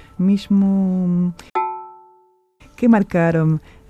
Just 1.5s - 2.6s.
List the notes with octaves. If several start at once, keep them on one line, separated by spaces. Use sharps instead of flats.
F#4 G5 A5 E6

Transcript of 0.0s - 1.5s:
mesmo